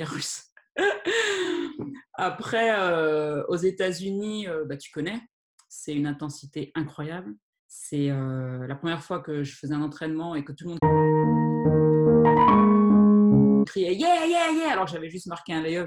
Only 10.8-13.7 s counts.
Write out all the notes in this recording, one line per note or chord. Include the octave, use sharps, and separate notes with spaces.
D#3 A#5
A#3
D#3
A#3
A#5
B5
G#3 C#6
G#3
C#3